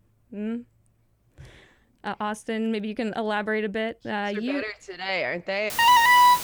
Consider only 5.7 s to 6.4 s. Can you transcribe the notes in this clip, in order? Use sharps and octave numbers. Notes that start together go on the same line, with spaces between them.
A#5
B5
A#5
B5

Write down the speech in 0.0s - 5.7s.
Hmm? Uh, Austin, maybe you can elaborate a bit. Uh, They're you better today, aren't they?